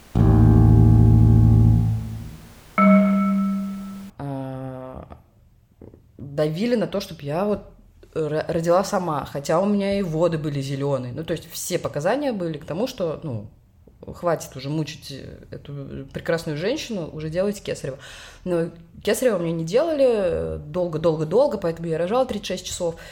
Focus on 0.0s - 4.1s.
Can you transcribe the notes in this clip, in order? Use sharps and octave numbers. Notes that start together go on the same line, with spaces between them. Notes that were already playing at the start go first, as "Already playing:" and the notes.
A1 D#2
G3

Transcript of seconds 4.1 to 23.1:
Э, давили на то, чтобы я вот родила сама. Хотя у меня и воды были зеленые. Ну, то есть все показания были к тому, что, ну, хватит уже мучить эту прекрасную женщину, уже делайте кесарево. Но кесарево мне не делали долго-долго-долго, поэтому я рожала 36 часов,